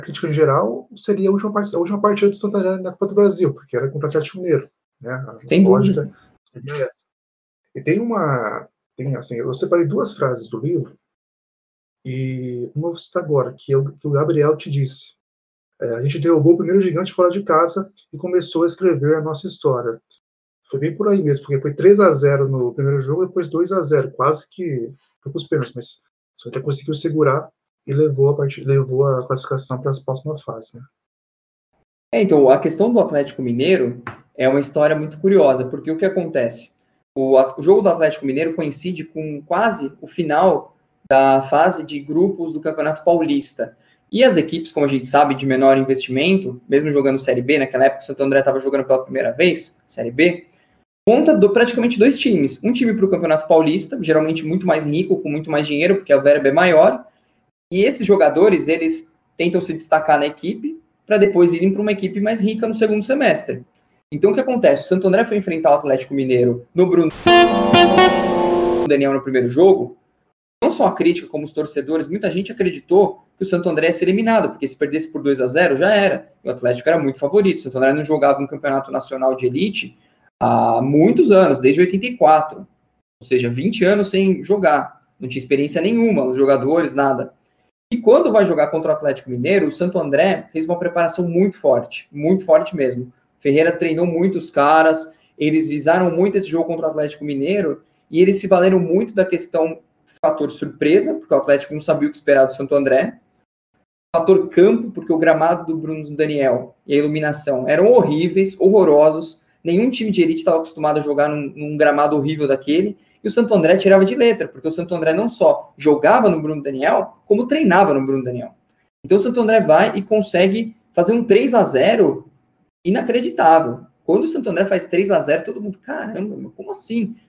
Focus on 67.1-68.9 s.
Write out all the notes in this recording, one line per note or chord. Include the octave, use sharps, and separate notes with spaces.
A3 B3 F4
G3 A3
G3 F4
F#3
F#4
F3
F#3
F3
E3
F3